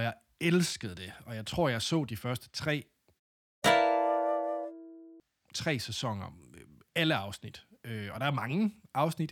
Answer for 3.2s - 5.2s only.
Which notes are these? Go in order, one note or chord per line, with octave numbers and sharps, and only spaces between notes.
E4 A#4 B4 D5 F5 A5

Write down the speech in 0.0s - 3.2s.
jeg elskede det. Og jeg tror, jeg så de første tre,